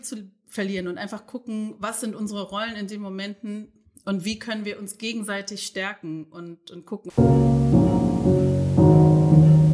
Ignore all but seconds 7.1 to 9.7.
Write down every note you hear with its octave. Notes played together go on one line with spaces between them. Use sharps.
C#2 C#3 A#3 F#4 A#4
A#1 G#2 F#3 A#3 C#4
F#1 F#2 F#3 C#4 F#4
G#1 G#2 F#3 D#4 F#4
D#2 D#3 F#3